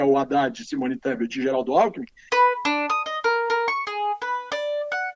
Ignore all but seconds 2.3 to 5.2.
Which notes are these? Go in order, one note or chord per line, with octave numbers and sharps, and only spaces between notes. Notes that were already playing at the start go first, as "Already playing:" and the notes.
B4
D4
D#6
D#5
A#4
A#4
C#6
G#4
B4
D5
F#5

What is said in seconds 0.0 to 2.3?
o Haddad, Simone Tebet e Geraldo Alckmin,